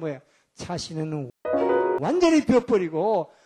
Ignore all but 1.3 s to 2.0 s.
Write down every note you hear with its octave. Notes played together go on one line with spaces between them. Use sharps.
B4 D#5
C#4 F4
F#4 A#4
G#4 B4